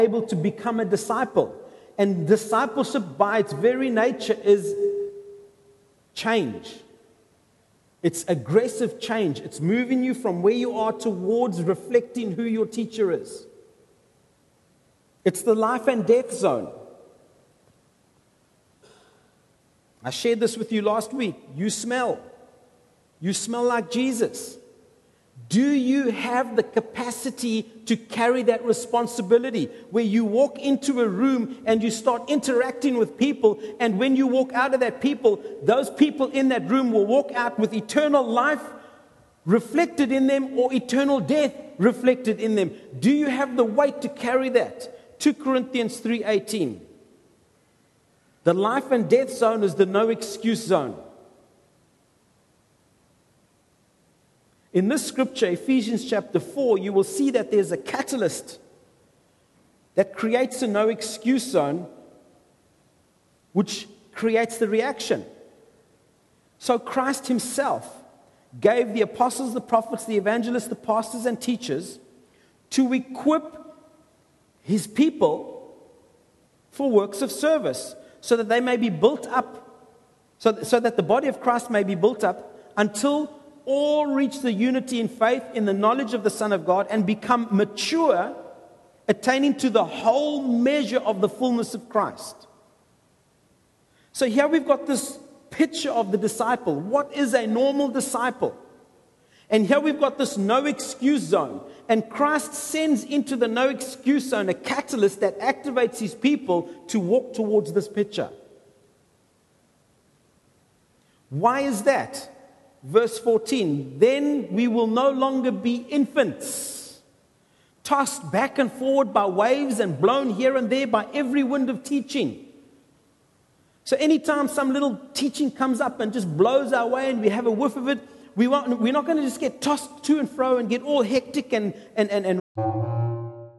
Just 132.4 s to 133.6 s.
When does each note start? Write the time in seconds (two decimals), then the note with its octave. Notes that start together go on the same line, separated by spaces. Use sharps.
132.57 A2
132.67 G#2
132.78 A#2